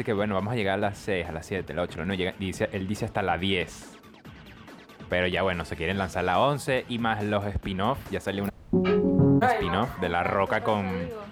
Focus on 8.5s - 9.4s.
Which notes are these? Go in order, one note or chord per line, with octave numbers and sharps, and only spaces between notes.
F#3
G#4
C#4
C#3